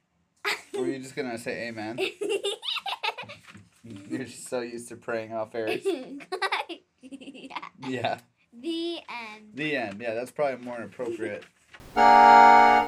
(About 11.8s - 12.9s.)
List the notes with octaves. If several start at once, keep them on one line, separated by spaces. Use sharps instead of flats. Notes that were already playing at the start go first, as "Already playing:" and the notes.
A#3 D4 G#4 A#4 F#5 F6